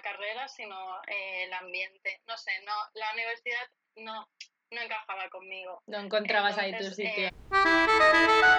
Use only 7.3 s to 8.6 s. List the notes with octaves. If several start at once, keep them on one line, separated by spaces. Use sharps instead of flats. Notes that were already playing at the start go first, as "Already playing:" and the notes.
G4
E4
A4
D#5
E4
A4
F#5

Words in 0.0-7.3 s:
carrera, sino eh, el ambiente. No sé, no, la universidad no, no encajaba conmigo. No encontrabas ahí tu sitio,